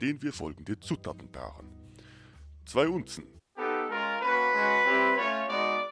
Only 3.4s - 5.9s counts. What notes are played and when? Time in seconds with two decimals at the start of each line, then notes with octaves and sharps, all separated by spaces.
3.57 B3 D#4 G4 A4
3.89 G#3 C#4 F4 A#4
4.21 A#3 C#4 F#4 B4
4.53 G#3 C#4 F#4
4.84 G3 C4 E4 G4
5.16 A3 C#4 F4 C#5
5.48 G#3 B3 D#4 F#4 D5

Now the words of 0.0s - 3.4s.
den wir folgende Zutaten brauchen. Zwei Unzen,